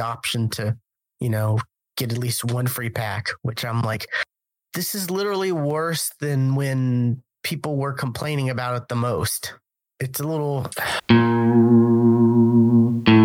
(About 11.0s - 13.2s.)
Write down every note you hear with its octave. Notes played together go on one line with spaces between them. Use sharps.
A#2
A2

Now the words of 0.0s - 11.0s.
option to, you know, get at least one free pack, which I'm like, this is literally worse than when people were complaining about it the most. It's a little,